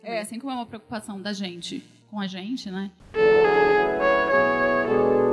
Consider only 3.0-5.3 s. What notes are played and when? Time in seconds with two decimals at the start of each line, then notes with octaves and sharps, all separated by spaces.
3.15 F#1 E2 D3 F#3 A4
3.45 G#4
3.73 C#3 F#3 A3 E4 B4
4.01 C#5
4.30 B2 F#3 B3 E4 G#4 C#5
4.87 B2 G#3 D4 G#4 A4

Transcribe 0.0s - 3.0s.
É. Assim como é uma preocupação da gente com a gente, né?